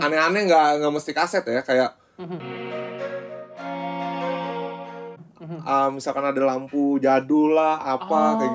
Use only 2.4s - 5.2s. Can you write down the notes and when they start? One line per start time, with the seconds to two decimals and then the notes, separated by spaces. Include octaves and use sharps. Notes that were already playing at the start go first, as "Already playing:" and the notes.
Already playing: C3 F#3 A#3
2.71 D#5
2.99 C#5
3.29 D#5
3.57 F3 A#3 C#4 F5
3.78 F5
4.00 F5
4.21 C5
4.43 A#4
4.86 A#4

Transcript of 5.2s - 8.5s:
ah, misalkan ada lampu jadul lah apa kayak Oh.